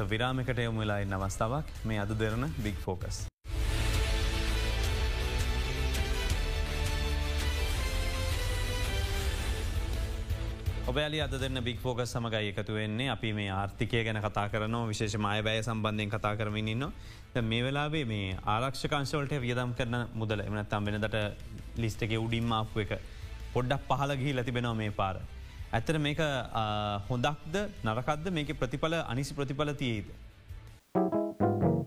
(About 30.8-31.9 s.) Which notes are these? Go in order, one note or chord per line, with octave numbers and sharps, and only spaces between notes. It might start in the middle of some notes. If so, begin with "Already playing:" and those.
F#3 E4 G4 G#4
G#3 E4
G#2 G3 B3 F4
F#2 C#3 E3 A#3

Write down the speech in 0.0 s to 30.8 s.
විරාමිකට යොමු වෙලායි නවස්ථාවක් මේ අද දෙරන බික් ෆෝකස්. ඔබෑලි අද දෙන්න බික් ෆෝගස් සමගයි එකතු වෙන්නේ අපි මේ ආර්ථිකය ගැන කතා කරන විශේෂ මය බය සම්බන්ධයෙන් කතා කරමින් ඉන්න මේ වෙලාවේ මේ ආරක්ෂකංශවලට වියදම් කරන මුදල එමනත්තම් වෙනදට ලිස්ට එක උඩින්ම අප එක පොඩ්ඩක් පහල ගිහි ලතිබෙනවා මේ පාර. ඇතර මේක හොඳක්ද නරකක්ද මේක ප්‍රතිඵල අනිසි ප්‍රතිඵල තියේද.